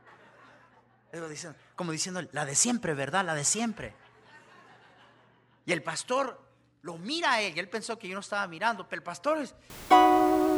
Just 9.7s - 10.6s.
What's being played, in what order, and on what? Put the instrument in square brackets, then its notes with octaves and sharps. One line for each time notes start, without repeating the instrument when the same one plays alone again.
[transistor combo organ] D#4 F#4 [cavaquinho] C#5 F#5 B5 D#6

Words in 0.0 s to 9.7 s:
Como diciendo, la de siempre, ¿verdad? La de siempre. Y el pastor lo mira él y él pensó que yo no estaba mirando, pero el pastor es,